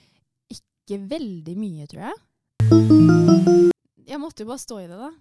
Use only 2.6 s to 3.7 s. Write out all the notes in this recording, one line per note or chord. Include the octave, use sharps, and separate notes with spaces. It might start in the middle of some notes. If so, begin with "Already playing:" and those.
Already playing: A2
A3 E4
D#4
E3
F4
F#3 E4
F4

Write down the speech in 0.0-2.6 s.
Ikke veldig mye, tror jeg.